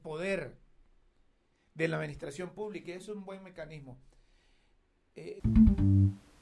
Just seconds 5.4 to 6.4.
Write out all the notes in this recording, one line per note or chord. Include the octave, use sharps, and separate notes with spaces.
A2
A3
G3
G2